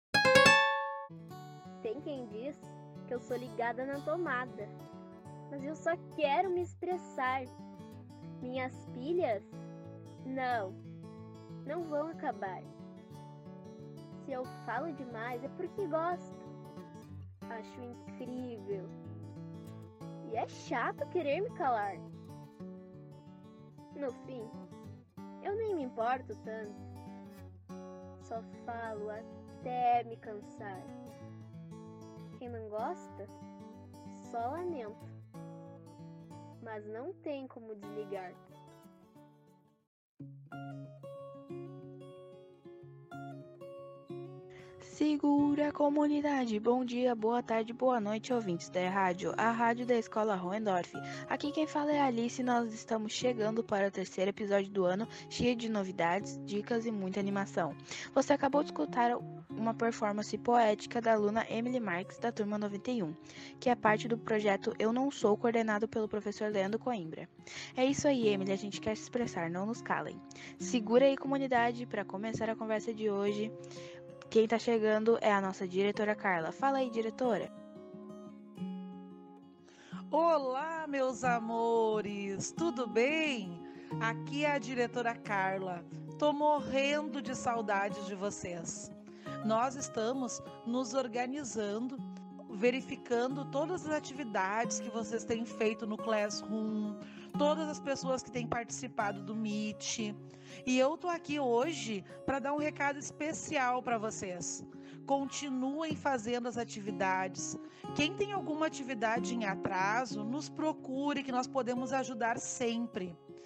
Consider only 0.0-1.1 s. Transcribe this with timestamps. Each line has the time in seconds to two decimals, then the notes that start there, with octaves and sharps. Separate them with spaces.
0.14 G#5
0.25 C5
0.35 C#5
0.46 A5